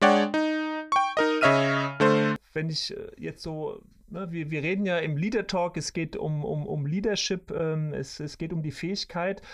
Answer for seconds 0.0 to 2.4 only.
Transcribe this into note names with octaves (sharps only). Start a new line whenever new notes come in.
G#3 D4 C#5 D5 F#5 G5
D#4
G5 C#6
D#4 A#4 D#5
C#3 C#5 D#5 E5 F6 D#7
D3 A3 C5